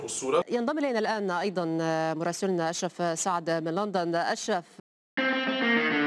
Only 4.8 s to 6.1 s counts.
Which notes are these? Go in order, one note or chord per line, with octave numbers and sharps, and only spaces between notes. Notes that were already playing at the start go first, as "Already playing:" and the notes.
C4
C4
C4
A#3
D#3
D3